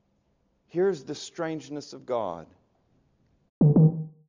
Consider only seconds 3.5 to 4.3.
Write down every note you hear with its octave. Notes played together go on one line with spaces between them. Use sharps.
D3
D#3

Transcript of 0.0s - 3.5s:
here's the strangeness of God.